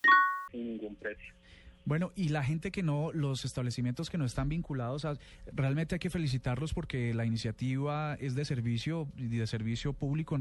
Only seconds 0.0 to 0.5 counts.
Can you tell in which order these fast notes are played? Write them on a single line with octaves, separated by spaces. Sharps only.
A#6 C#6 F#6